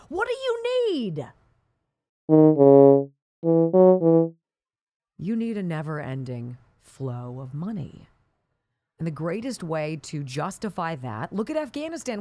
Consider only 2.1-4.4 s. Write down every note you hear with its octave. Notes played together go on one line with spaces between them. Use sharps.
D#3
C#3
E3
F#3
E3